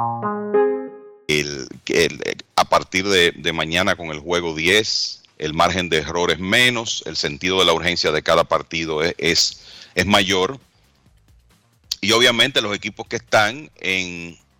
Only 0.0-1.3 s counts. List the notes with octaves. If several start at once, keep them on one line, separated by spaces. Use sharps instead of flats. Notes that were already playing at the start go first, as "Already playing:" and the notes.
Already playing: A#2
G#3
C4 G#4